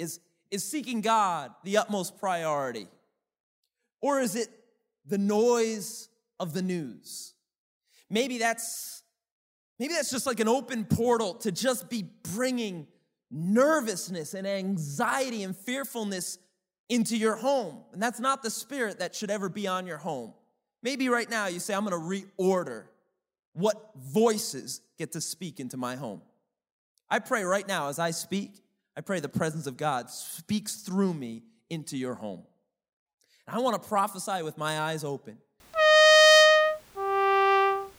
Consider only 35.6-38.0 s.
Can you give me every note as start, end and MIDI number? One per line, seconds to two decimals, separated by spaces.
35.76 36.74 75
36.98 37.89 67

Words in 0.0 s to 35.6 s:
Is, is seeking God the utmost priority? Or is it the noise of the news? Maybe that's, maybe that's just like an open portal to just be bringing nervousness and anxiety and fearfulness into your home. And that's not the spirit that should ever be on your home. Maybe right now you say, I'm going to reorder what voices get to speak into my home. I pray right now as I speak, I pray the presence of God speaks through me into your home. And I want to prophesy with my eyes open